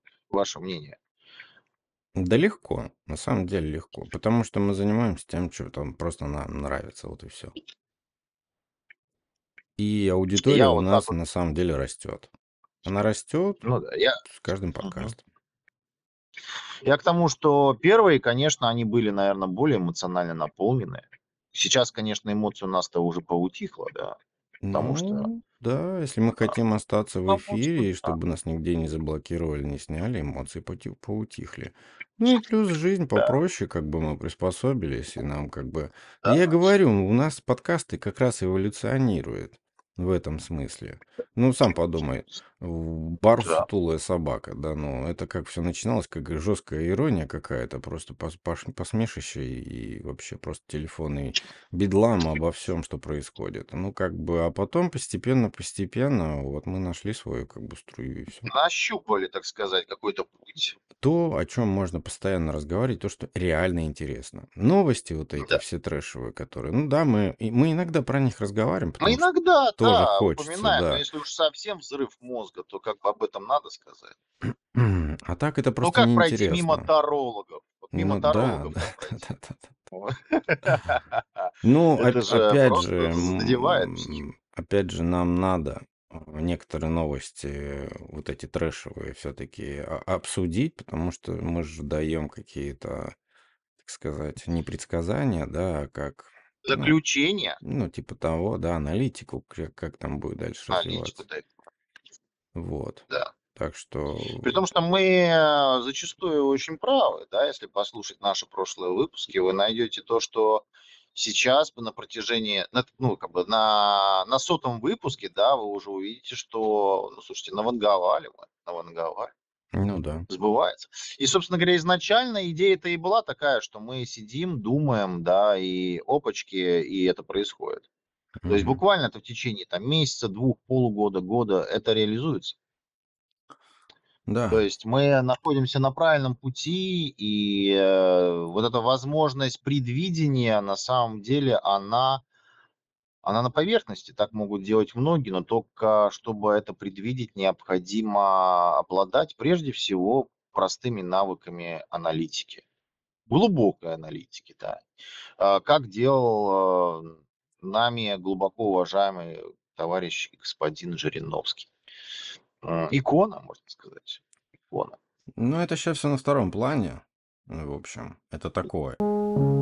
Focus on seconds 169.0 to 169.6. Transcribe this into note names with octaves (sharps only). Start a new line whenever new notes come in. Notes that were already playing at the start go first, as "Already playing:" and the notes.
Already playing: G#3
C#3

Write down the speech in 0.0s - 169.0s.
Ваше мнение? Да легко, на самом деле легко, потому что мы занимаемся тем, что там просто нам нравится, вот и все. И аудитория Я у вот так нас вот, на самом деле растет. Она растет ну да, я, с каждым мгм. подкастом. я к тому, что первые, конечно, они были, наверное, более эмоционально наполнены. Сейчас, конечно, эмоции у нас-то уже поутихло, да, потому что, Ну, да, если мы а, хотим остаться в потому что, эфире, и да, чтобы нас нигде не заблокировали, не сняли, эмоции поти- поутихли. Ну и плюс жизнь да, попроще, как бы мы приспособились, и нам как бы... да, Я говорю, у нас подкасты как раз эволюционируют в этом смысле. Ну, сам подумай, бар да. сутулая собака, да, ну, это как все начиналось, как жесткая ирония какая-то, просто пос- посмешище и вообще просто телефонный бедлам обо всем, что происходит. Ну, как бы, а потом постепенно-постепенно вот мы нашли свою как бы струю и все. Нащупали, так сказать, какой-то путь. То, о чем можно постоянно разговаривать, то, что реально интересно. Новости вот эти Да. все трэшевые, которые, ну да, мы, и мы иногда про них разговариваем, Мы иногда, тоже да, хочется, упоминаем, но да. если уж совсем взрыв мозга, то как бы об этом надо сказать. А так это Ну, просто как пройти мимо неинтересно. тарологов? Вот мимо Ну тарологов да, да, да, да, да. Ну, Это же опять же, задевает опять же, нам надо э, некоторые новости, вот эти трэшевые, все-таки обсудить, потому что мы же даем какие-то, так сказать, не предсказания, да, а как, ну, Заключение, ну, типа того, да, аналитику, как, как там будет дальше аналитику, развиваться. да. Вот. да. Так что, При том, что мы э, зачастую очень правы, да, если послушать наши прошлые выпуски, вы найдете то, что сейчас на протяжении, ну, как бы на, на сотом выпуске, да, вы уже увидите, что, ну, слушайте, наванговали мы, наванговали. Ну да. сбывается. И, собственно говоря, изначально идея-то и была такая, что мы сидим, думаем, да, и опачки, и это происходит. То есть буквально это в течение там, месяца, двух, полугода, года это реализуется. То Да. есть мы находимся на правильном пути, и э, вот эта возможность предвидения, на самом деле, она, она на поверхности. Так могут делать многие, но только чтобы это предвидеть, необходимо обладать прежде всего простыми навыками аналитики. Глубокой аналитики, да. А, Как делал э, нами глубоко уважаемый товарищ господин Жириновский. Икона, можно сказать. Икона. Ну, это сейчас все на втором плане. В общем, это такое.